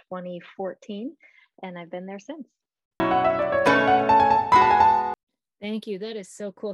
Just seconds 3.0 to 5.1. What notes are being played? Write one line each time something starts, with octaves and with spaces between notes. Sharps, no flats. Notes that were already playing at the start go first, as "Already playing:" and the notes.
Already playing: B2 F#3 C#4 E4
F#5
E5
D5
C#5
B2 A3 C#4 B4
F#5
A5
G#5
A5
G#3 B3 F#4 B5
A5
G#5
A5